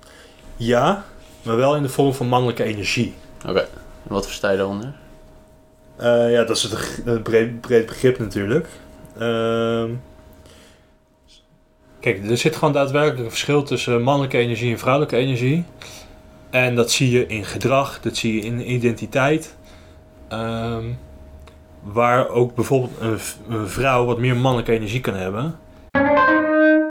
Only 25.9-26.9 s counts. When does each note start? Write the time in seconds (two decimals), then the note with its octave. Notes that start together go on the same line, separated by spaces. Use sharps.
25.95 C#4
26.06 D4
26.17 C5
26.28 D#4
26.39 D#4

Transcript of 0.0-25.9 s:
ja, maar wel in de vorm van mannelijke energie. Oké, wat versta je daaronder? Eh, ja, dat is een breed, breed begrip natuurlijk. Ehm, kijk, er zit gewoon daadwerkelijk een verschil tussen mannelijke energie en vrouwelijke energie. En dat zie je in gedrag, dat zie je in identiteit. Ehm, waar ook bijvoorbeeld een, vrouw wat meer mannelijke energie kan hebben.